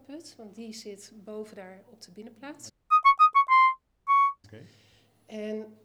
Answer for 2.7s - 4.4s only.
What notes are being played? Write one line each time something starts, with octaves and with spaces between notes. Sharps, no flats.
D#6
C#6
D#6
C#6
C6
C#6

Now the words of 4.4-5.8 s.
Okay. En